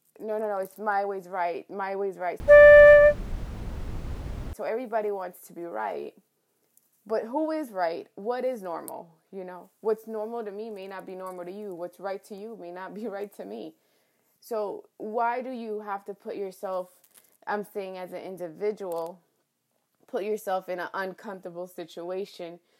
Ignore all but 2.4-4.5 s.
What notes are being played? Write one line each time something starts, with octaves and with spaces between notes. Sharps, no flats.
D5